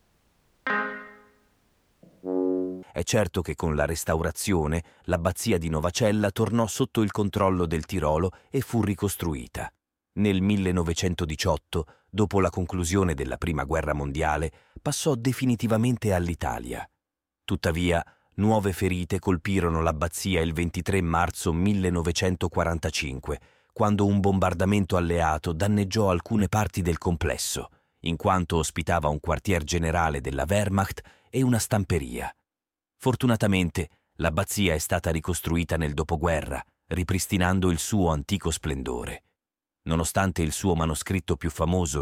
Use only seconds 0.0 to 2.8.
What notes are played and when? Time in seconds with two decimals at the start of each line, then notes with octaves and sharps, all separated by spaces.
0.67 G#3 C4
2.25 F#2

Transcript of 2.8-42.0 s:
è certo che con la restaurazione l'abbazia di Novacella tornò sotto il controllo del Tirolo e fu ricostruita. Nel 1918, dopo la conclusione della Prima Guerra Mondiale, passò definitivamente all'Italia. Tuttavia, nuove ferite colpirono l'abbazia il 23 marzo 1945, quando un bombardamento alleato danneggiò alcune parti del complesso, in quanto ospitava un quartier generale della Wehrmacht e una stamperia. Fortunatamente, l'abbazia è stata ricostruita nel dopoguerra, ripristinando il suo antico splendore. Nonostante il suo manoscritto più famoso